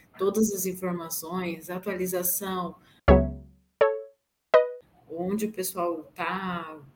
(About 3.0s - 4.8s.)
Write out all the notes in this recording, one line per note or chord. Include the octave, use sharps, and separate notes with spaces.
C#2 C#3 F#3 B3 C#5 E5
A4 C#5
B4 D#5